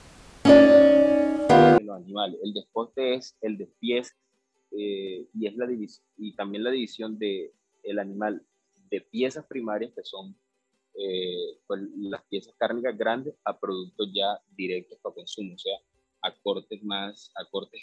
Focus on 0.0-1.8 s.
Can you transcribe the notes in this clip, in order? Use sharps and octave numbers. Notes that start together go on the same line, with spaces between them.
C#4 D#4 D5
D#3 B3 F4 G4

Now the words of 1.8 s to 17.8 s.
de los animales. El desporte es el despiece eh, y es la y también la división de el animal de piezas primarias que son eh, pues, las piezas cárnicas grandes a productos ya directos para consumo, o sea, a cortes más, a cortes